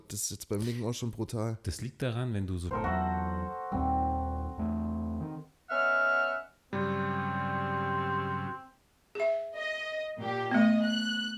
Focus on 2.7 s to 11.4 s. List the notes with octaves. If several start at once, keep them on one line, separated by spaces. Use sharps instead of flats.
F#1 A2 A4 A#4 C5
E2 F#3 F#4
D#2 A#2 G3 C4
E2 A3
D#3
B3 C#4 D#5 E5 F#5 F6
G2 C#3 F#3 G3 C4
G#4 E5
D#5
A#2 G4
A3 B3 D#5
F#6